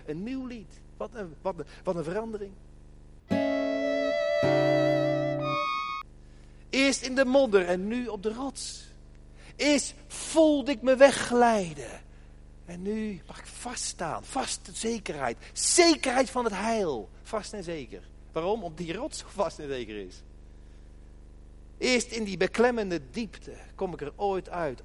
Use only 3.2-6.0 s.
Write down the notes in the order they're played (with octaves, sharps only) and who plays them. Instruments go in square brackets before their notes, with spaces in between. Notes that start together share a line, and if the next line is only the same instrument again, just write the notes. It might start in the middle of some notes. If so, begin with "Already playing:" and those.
[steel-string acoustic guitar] A3 C#4 [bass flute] D#5 [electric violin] E5
[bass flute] D5
[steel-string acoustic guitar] C#3 D#4 F#4
[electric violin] C#6 D#6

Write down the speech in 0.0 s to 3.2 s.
Een nieuw lied. Wat een, wat een, wat een verandering.